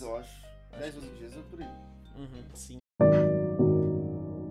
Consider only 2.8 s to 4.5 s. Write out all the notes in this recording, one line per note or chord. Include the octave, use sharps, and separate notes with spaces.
G#1 F#2 D#3 F#3 D5
G#1 F#2 D#3 F#3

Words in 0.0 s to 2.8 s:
eu acho. 10, 12 dias, eu por aí. Uhum, sim.